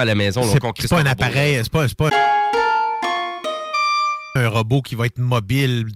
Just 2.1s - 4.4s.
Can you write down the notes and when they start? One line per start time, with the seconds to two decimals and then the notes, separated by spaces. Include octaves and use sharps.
2.11 G#4 F5 C#6
2.53 A#4 A5
3.02 F4 C#6
3.44 D#5
3.74 D6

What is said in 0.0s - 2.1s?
à la maison. C'est on pas un robot-là. appareil, c'est pas, pas